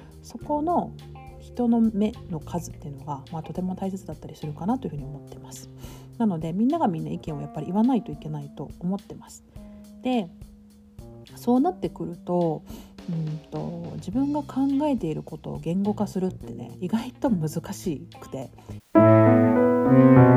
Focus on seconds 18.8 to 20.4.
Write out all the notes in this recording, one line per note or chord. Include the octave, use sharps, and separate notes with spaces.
A2 E4
B3
B4
C3 B3
B2